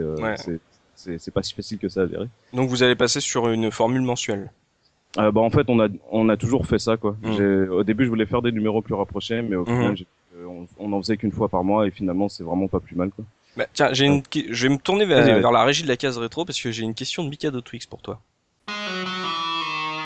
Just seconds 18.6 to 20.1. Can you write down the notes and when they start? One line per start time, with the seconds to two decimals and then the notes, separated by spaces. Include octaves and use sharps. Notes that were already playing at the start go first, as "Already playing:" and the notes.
18.68 G#3
18.87 F#3
19.06 F#3
19.24 E3
19.61 D#3